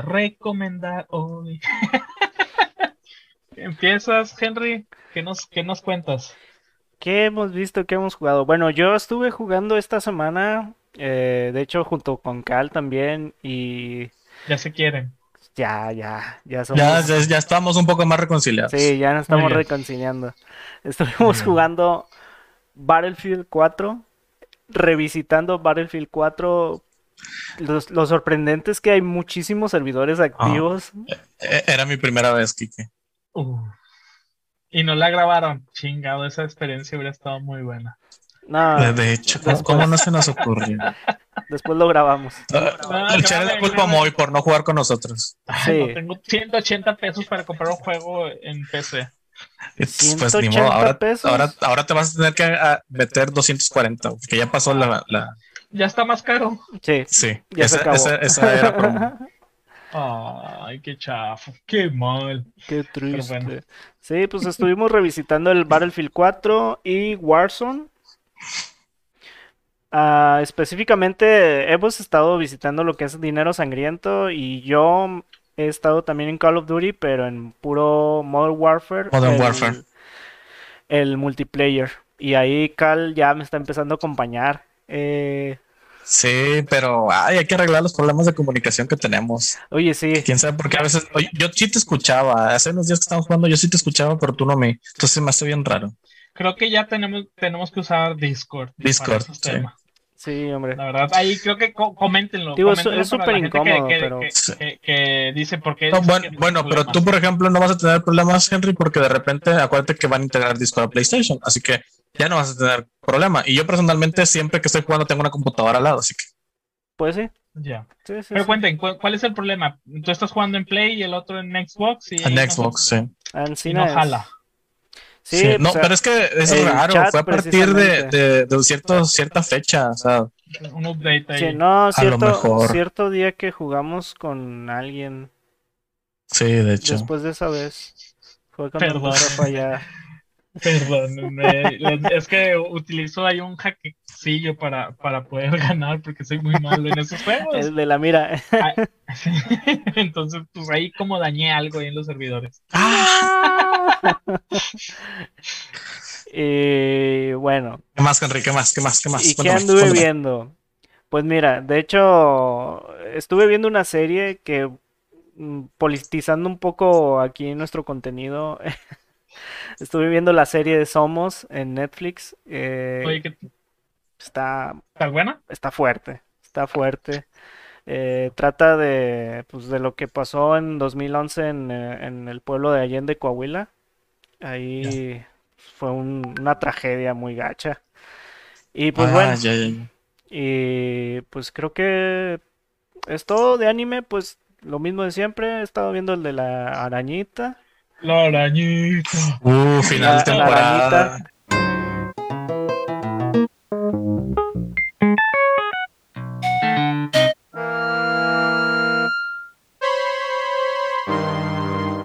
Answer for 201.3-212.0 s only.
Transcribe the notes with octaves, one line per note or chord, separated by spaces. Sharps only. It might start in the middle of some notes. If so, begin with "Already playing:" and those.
C#2 G#2 F#3 C5
G#4
C#3
E3
C5
E3
A2
B2
A#3
G#3
G#2
C2
G#4
A#1
C7
G#3
A5
C#5
G#4
F#5
B1
F#5
D#3 A3
D3
C2 C3 D#4 D#5
E3 A#3 F6
C5 C#5 B5 C6
G2 D#3 C6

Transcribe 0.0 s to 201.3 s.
recomendar hoy. Empiezas, Henry, ¿qué nos, qué nos cuentas? ¿Qué hemos visto? ¿Qué hemos jugado? Bueno, yo estuve jugando esta semana, eh, de hecho junto con Cal también, y Ya se quieren. ya, ya, ya somos... Ya, ya, ya estamos un poco más reconciliados. Sí, ya nos estamos reconciliando. Estuvimos jugando Battlefield 4, revisitando Battlefield 4. Los- lo sorprendente es que hay muchísimos servidores activos. Eh, Era mi primera vez, Kike. Y no la grabaron. Chingado, esa experiencia hubiera estado muy buena. No, De, de hecho, ¿cómo, cómo no se nos ocurrió? después lo grabamos. Ah, El echarle la culpa a Moy por no jugar con nosotros. Ay, Sí. no tengo 180 pesos para comprar un juego en PC. Pues, pues, ni 180 modo, ahora, pesos. ahora, ahora te vas a tener que ah, meter 240, porque ya pasó la... la- Ya está más caro. Sí, sí, ya se esa, acabó. esa- esa era promo. Ay, qué chafo. Qué mal. Qué triste. bueno. Sí, pues estuvimos revisitando el Battlefield 4 y Warzone. Ah, específicamente hemos estado visitando lo que es Dinero Sangriento y yo he estado también en Call of Duty, pero en puro Modern Warfare. Modern el, Warfare. El multiplayer. Y ahí Cal ya me está empezando a acompañar. Eh, Sí, pero ay, hay que arreglar los problemas de comunicación que tenemos. oye, sí. Quién sabe por qué a veces. oye, yo sí te escuchaba. Hace unos días que estábamos jugando, yo sí te escuchaba, pero tú no me. Entonces me hace bien raro. Creo que ya tenemos, tenemos que usar Discord. para Discord, esos sí. temas. Sí, hombre. La verdad, ahí creo que co- coméntenlo. Digo, es- coméntenlo es para súper gente que- incómodo, que, pero- que- que- que dice por qué. No, bueno, bueno, pero tú, por ejemplo, no vas a tener problemas, Henry, porque de repente acuérdate que van a integrar Discord a PlayStation. Así que ya no vas a tener problema. Y yo personalmente, siempre que estoy jugando, tengo una computadora al lado. Así que Pues sí. Ya. Sí, sí, Pero sí. cuenten, ¿cu- ¿cuál es el problema? Tú estás jugando en Play y el otro en Xbox. Y en no- Xbox, sí. Ancina Y no jala. Sí, Sí, no, pues, ah, pero es que es raro. chat, Fue a partir de, de, de cierto, cierta fecha. O sea, Un update ahí. Sí, no, cierto, mejor. cierto día que jugamos con alguien sí, de hecho. después de esa vez. Fue cuando Perdón. a fallar. Perdón, me- es que utilizo ahí un hackecillo para, para poder ganar porque soy muy malo en esos juegos. El de la mira. Ah, sí. Entonces, pues ahí como dañé algo ahí en los servidores. Y bueno, ¿Qué más, Henry? ¿Qué más? ¿Qué más? ¿Qué más? ¿y qué anduve cuéntame. viendo? Pues mira, de hecho, estuve viendo una serie que, mm, politizando un poco aquí nuestro contenido, estuve viendo la serie de Somos en Netflix. eh, Oye, ¿qué está tal buena? está fuerte, está fuerte. Eh, trata de, pues, de lo que pasó en 2011 en, eh, en el pueblo de Allende, Coahuila. Ahí fue un- una tragedia muy gacha. Y pues Ah, bueno, ya, ya, ya. y pues creo que es todo de anime, pues lo mismo de siempre. He estado viendo el de la arañita. La arañita. Uh, final de temporada.